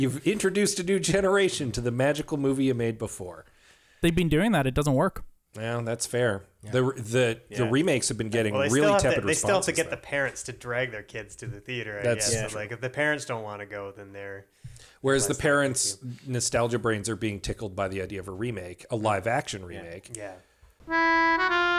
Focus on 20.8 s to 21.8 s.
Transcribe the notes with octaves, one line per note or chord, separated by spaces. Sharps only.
E4
F#4
F4